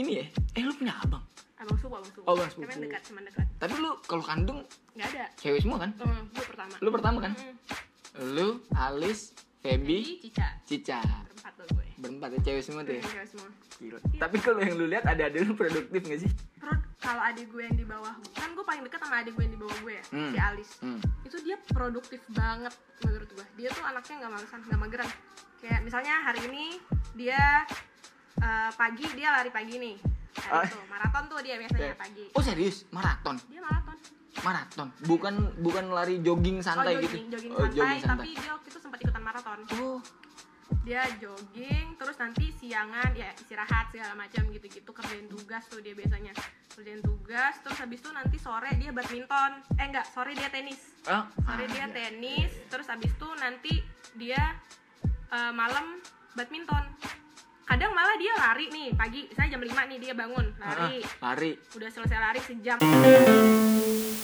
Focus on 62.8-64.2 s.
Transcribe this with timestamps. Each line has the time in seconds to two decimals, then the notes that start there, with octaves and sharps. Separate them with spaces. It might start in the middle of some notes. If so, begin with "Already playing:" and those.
62.81 D#3
62.93 C3
63.04 C4
63.15 B2
63.27 A3